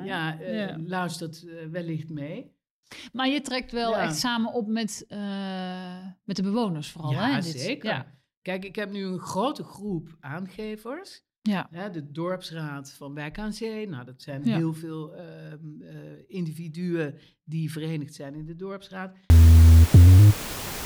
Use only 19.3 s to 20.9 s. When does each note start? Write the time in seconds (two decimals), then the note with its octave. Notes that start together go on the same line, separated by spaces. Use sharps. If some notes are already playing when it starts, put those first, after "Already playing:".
Already playing: E2
19.94 F2
20.07 F#2
20.19 G#2